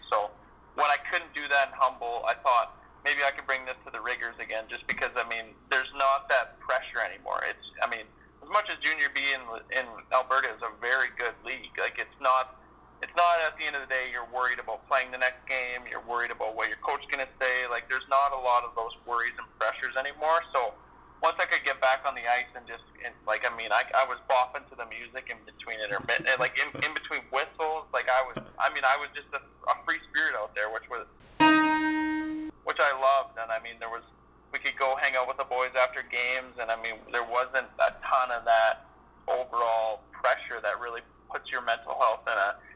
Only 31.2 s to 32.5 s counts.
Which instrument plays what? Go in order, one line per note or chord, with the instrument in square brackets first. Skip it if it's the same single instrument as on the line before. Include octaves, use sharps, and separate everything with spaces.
[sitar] D#4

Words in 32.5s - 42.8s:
which I loved and I mean there was we could go hang out with the boys after games and I mean there wasn't a ton of that overall pressure that really puts your mental health in a